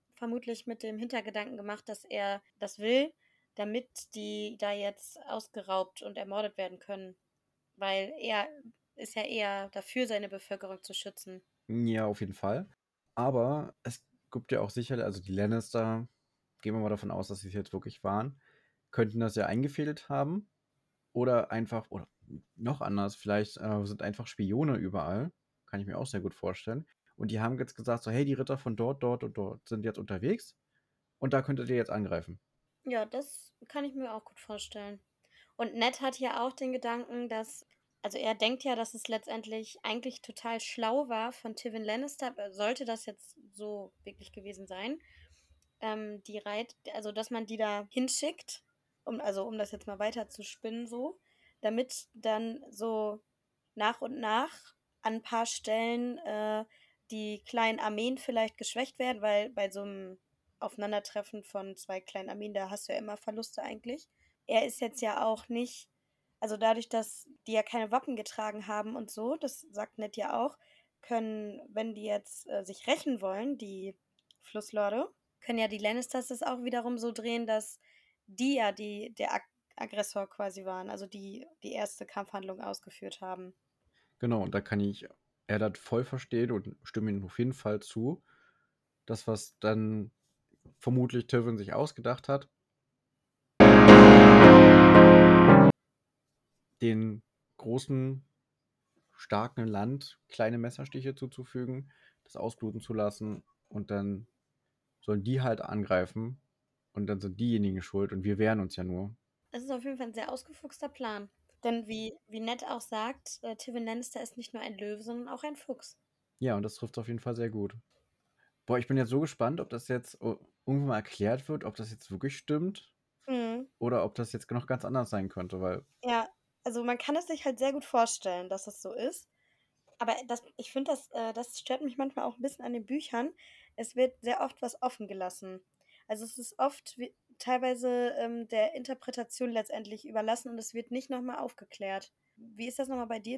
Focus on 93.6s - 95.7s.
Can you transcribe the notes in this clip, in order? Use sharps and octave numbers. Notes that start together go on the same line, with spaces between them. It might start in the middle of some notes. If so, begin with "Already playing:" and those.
Already playing: C2 A#2 G#3 C4 D#4 C#5 F5
C2 A#2 G#3 C4 D#4
G#2 F3 C4 D#4
G#2 F3 C4 D#4
C3 D#3 G3 C#4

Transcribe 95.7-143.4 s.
den großen starken Land kleine Messerstiche zuzufügen, das ausbluten zu lassen und dann sollen die halt angreifen und dann sind diejenigen schuld und wir wehren uns ja nur. Es ist auf jeden Fall ein sehr ausgefuchster Plan. Denn wie, wie Ned auch sagt, äh, Tywin Lannister ist nicht nur ein Löwe, sondern auch ein Fuchs. Ja, und das trifft auf jeden Fall sehr gut. Boah, ich bin jetzt so gespannt, ob das jetzt irgendwann mal erklärt wird, ob das jetzt wirklich stimmt Mhm. oder ob das jetzt noch ganz anders sein könnte, weil Ja, also man kann es sich halt sehr gut vorstellen, dass es so ist. Aber das, ich finde, das, äh, das stört mich manchmal auch ein bisschen an den Büchern. Es wird sehr oft was offen gelassen. Also es ist oft wie, teilweise ähm, der Interpretation letztendlich überlassen und es wird nicht nochmal aufgeklärt. Wie ist das nochmal bei dir?